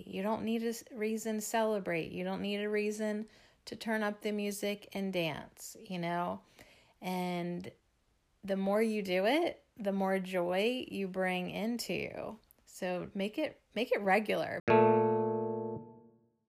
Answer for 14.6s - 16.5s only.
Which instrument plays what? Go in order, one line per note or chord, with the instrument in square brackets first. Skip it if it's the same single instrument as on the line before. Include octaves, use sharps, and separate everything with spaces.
[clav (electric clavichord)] A#2 A3